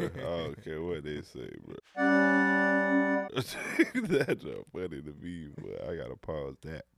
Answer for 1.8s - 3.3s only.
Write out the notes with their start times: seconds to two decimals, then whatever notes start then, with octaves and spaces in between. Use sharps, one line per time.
1.97 G3 C#4 D5 F#5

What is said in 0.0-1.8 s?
I don't care what they say, bro.